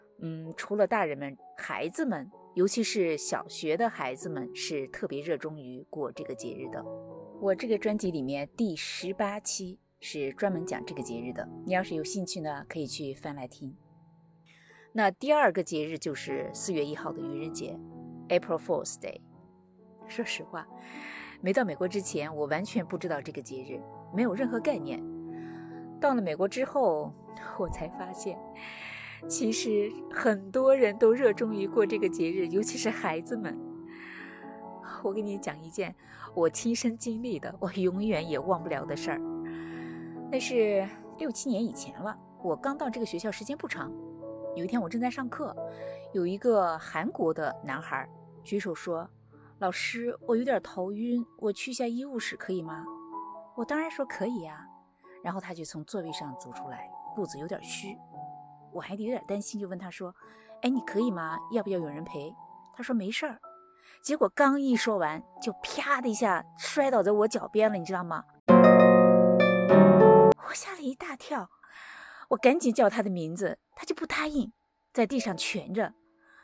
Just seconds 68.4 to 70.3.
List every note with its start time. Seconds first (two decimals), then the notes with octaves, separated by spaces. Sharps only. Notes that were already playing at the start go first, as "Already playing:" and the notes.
68.48 A#2 F#3 A#3 C5
68.64 D#5
68.79 D#5
69.40 D5
69.69 F#2 D#3 G3
70.00 A4